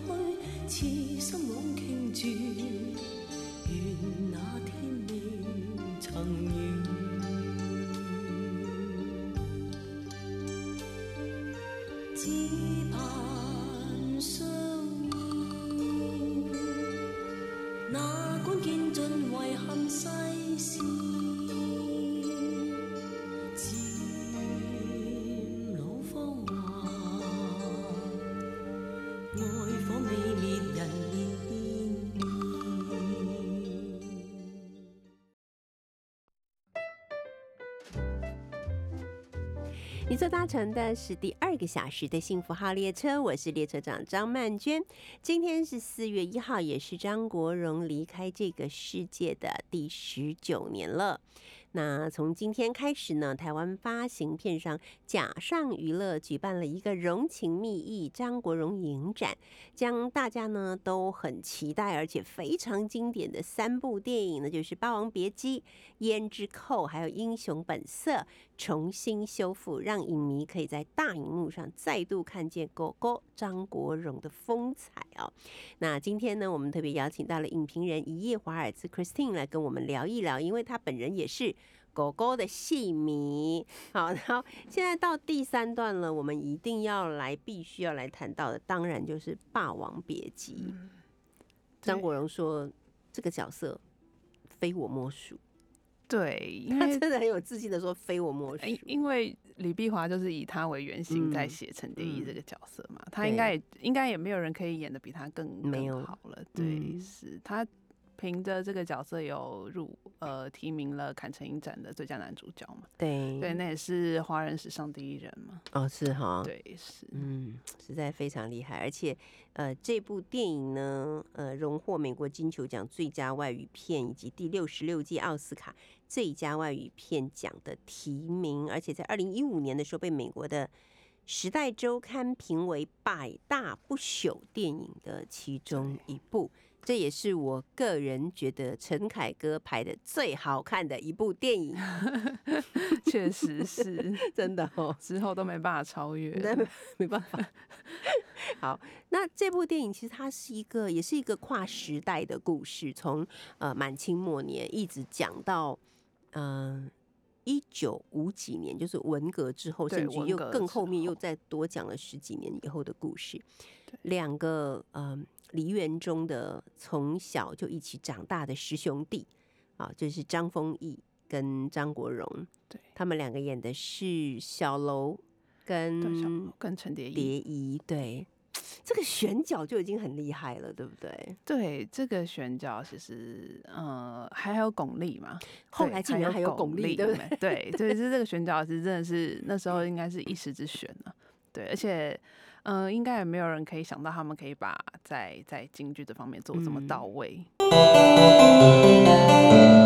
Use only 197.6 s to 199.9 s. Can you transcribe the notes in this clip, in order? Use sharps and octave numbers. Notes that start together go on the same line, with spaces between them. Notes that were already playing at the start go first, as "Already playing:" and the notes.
Already playing: G4
E3
D4
E3
C4
C3
G3
F3
D4
A2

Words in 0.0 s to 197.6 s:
去，痴心枉倾注，愿那天未曾遇。只盼相依，哪管见尽遗憾世事，乘的是第二个小时的幸福号列车，我是列车长张曼娟。今天是四月一号，也是张国荣离开这个世界的第十九年了。那从今天开始呢，台湾发行片商假上娱乐举办了一个荣情蜜意张国荣影展，将大家呢都很期待而且非常经典的三部电影呢，就是《霸王别姬》《胭脂扣》还有《英雄本色》重新修复，让影迷可以在大荧幕上再度看见狗狗张国荣的风采哦。那今天呢，我们特别邀请到了影评人一夜华尔兹 Christine 来跟我们聊一聊，因为他本人也是 狗狗的戏迷。好，然后现在到第三段了，我们一定要来，必须要来谈到的，当然就是《霸王别姬》。张国荣说这个角色非我莫属，对，因他为真的很有自信的说非我莫属。因因为李碧华就是以他为原型在写陈蝶衣这个角色嘛，他应该也应该也没有人可以演的比他更没有更好了。对，嗯是他凭着这个角色有入呃提名了坎城影展的最佳男主角嘛，对。对，那也是华人史上第一人嘛。哦，是哈，对，是，嗯，实在非常厉害，而且呃，这部电影呢，呃，荣获美国金球奖最佳外语片以及第六十六届奥斯卡最佳外语片奖的提名，而且在二零一五年的时候被美国的《时代周刊》评为百大不朽电影的其中一部。这也是我个人觉得陈凯歌拍的最好看的一部电影，确实是， 真的哦。之后都没办法超越。那没没办法。好，那这部电影其实它是一个，也是一个跨时代的故事，从呃满清末年一直讲到嗯一九五几年，就是文革之后，甚至又更后。后面又再多讲了十几年以后的故事。两个嗯梨园中的从小就一起长大的师兄弟啊，就是张丰毅跟张国荣，对。他们两个演的是小楼跟跟陈蝶衣，蝶衣，对，这个选角就已经很厉害了，对不对？对这个选角其实呃还有巩俐嘛，后来竟然还有巩俐，对不对？对对，就是这个选角其实真的是 那时候应该是一时之选了。对，而且，嗯、应该也没有人可以想到他们可以把在在京剧这方面做得这么嗯到位。